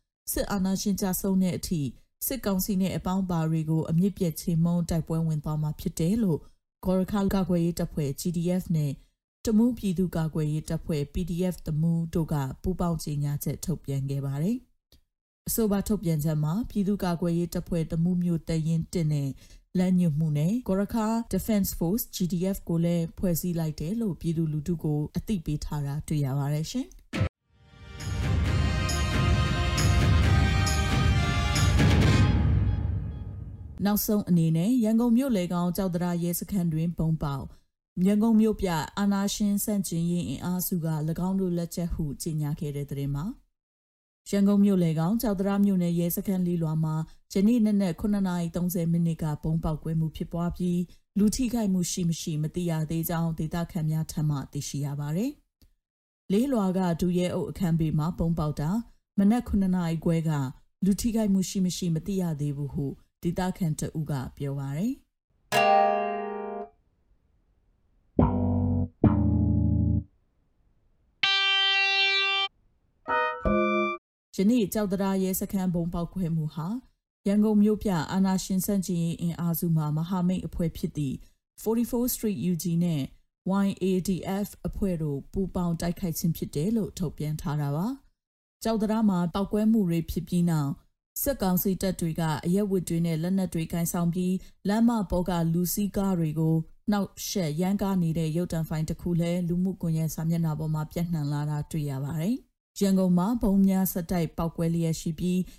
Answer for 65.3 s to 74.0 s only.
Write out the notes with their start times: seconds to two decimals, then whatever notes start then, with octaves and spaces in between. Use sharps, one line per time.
65.52 G#3 A#3 G4
68.19 F#1 D#2 G3 B3
69.04 E2 A2 G#3 D4
71.24 G4
73.08 B4 D#5 A#5 E6 F#6
73.45 G#3 F4 C5 D#5 D6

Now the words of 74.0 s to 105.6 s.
ယနေ့ကြောက်တရားရဲစခန်းပုံပေါက်ခွဲမှုဟာရန်ကုန်မြို့ပြအာနာရှင်စန့်ကျင်ရေးအင်အားစုမှမဟာမိတ်အဖွဲ့ဖြစ်သည့် 44 Street UG နဲ့ YADF အဖွဲ့တို့ပူးပေါင်းတိုက်ခိုက်ခြင်းဖြစ်တယ်လို့ထုတ်ပြန်ထားတာပါ။ ကြောက်တရားမှာပောက်ကွဲမှုတွေဖြစ်ပြီးနောက်စစ်ကောင်စီတပ်တွေကအရက်ဝတ်တွေနဲ့လက်နက်တွေကင်ဆောင်ပြီးလမ်းမပေါ်ကလူစီးကားတွေကိုနှောက်ရှက်ရန်ကားနေတဲ့ရုပ်တံဖိုင်တစ်ခုလည်းလူမှုကွန်ရက်စာမျက်နှာပေါ်မှာပြန့်နှံ့လာတာတွေ့ရပါတယ်။ရန်ကုန်မှာဘုံများစတိုက်ပောက်ကွဲလျက်ရှိပြီး